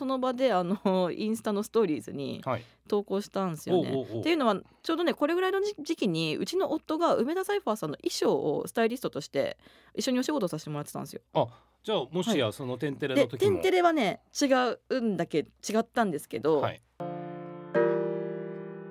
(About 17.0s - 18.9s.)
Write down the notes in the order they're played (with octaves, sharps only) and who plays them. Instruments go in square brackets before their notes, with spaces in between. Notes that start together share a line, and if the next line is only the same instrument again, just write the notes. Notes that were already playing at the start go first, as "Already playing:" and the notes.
Already playing: [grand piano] D3 F3 [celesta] C5 F5
[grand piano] E3 G3 [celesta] F4 A#4 D5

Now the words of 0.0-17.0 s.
その場であの インスタのストーリーズにはい。投稿したんですよね。おうおうおう。っていうのはちょうどねこれぐらいの時時期にうちの夫が梅田サイファーさんの衣装をスタイリストとして一緒にお仕事させてもらってたんですよ。あじゃあもしやその天テレでの時も天テレはね違うんだけ違ったんですけど、はい。